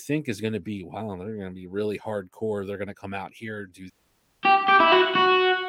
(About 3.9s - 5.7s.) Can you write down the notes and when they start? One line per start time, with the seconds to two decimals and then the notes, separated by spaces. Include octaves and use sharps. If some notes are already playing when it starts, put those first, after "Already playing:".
4.45 G4
4.69 G4
4.80 E4
4.92 F#4
5.15 F#4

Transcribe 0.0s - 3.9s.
think is going to be, wow, they're going to be really hardcore. They're going to come out here, do